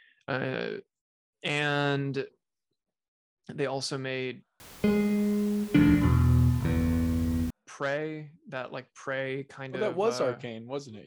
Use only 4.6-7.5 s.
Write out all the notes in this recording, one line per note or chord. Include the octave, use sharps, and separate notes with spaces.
G#3
E1 D2 F3 D4
E2 B2
G1 E2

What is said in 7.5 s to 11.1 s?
prey that like prey kind Oh, of that was uh, Arkane, wasn't it?